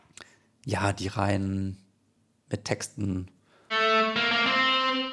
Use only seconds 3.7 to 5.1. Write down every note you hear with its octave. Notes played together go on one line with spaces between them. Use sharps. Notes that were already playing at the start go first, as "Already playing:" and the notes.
Already playing: A3
A#3
A#3
C4